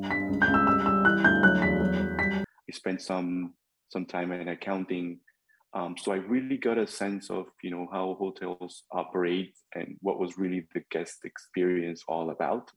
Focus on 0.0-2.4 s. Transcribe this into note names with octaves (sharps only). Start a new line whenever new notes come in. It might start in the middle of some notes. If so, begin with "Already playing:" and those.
Already playing: G2
G2 B6
C#2
G6
C#2
E6
G3 E6
G3 E6
E3 F#6
D2 G6
F#3 F#6
E2 B6
F#3
F#3
G3 B6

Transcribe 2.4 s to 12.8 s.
i spent some some time in accounting um, so I really got a sense of you know how hotels operate and what was really the guest experience all about.